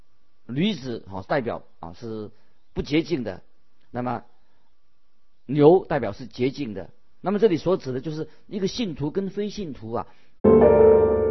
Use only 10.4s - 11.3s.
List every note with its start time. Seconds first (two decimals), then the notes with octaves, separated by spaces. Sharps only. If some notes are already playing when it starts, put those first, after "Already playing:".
10.44 D2 D3 G3 A#3 A4 C5
10.61 A#4 D5
10.79 A4